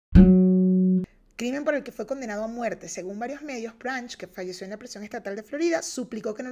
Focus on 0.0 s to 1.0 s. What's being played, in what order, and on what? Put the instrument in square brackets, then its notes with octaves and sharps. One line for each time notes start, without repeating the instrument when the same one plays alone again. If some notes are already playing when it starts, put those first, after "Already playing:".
[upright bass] F#3